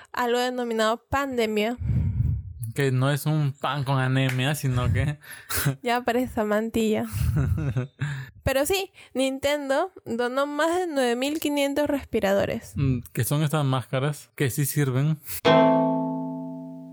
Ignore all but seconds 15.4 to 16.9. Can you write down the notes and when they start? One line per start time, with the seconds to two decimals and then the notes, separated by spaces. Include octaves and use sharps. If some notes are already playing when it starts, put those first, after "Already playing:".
15.45 E3 A3 C4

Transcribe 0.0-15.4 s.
Algo denominado pandemia, Que no es un pan con anemia, sino que... ya parece mantilla. Pero sí, Nintendo donó más de 9.500 respiradores. mm, que son estas máscaras que sí sirven